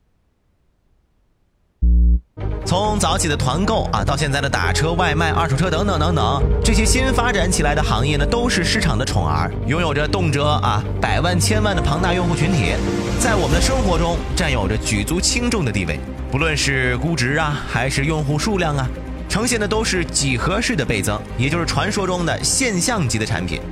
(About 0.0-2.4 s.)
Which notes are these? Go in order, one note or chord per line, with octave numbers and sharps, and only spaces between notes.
A#1